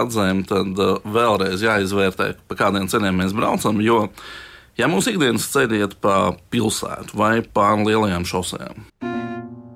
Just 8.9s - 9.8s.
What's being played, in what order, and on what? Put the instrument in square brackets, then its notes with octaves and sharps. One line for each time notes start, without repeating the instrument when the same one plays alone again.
[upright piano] B2 [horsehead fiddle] F4
[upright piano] A#2